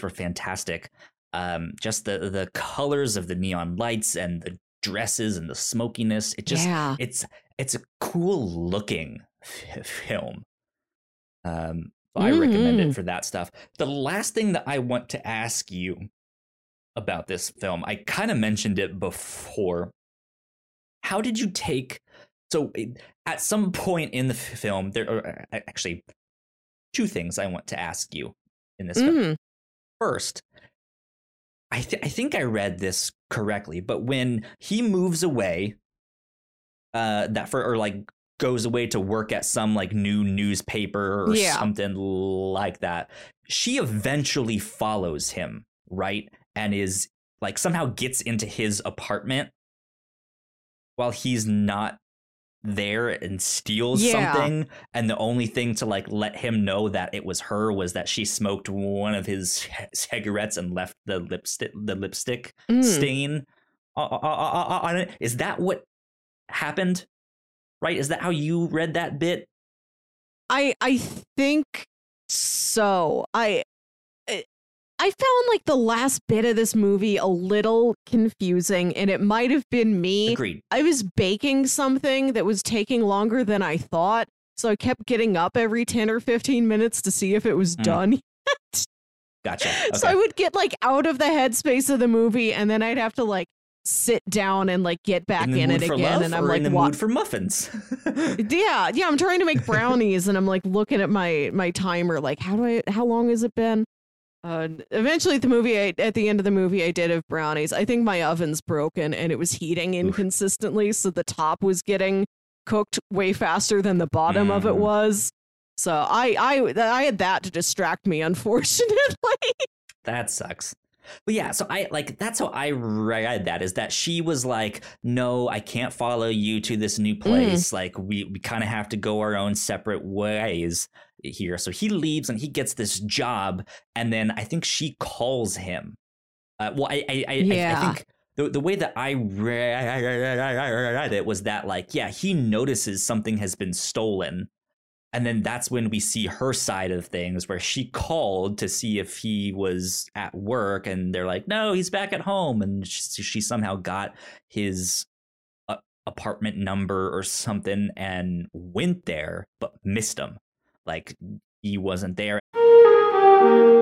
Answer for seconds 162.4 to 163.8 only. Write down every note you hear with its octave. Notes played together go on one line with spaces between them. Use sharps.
A#4
G#4
G4
A#3